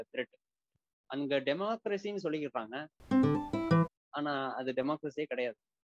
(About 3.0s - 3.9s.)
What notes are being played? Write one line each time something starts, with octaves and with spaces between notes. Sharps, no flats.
C4
D3
A5
E4
E3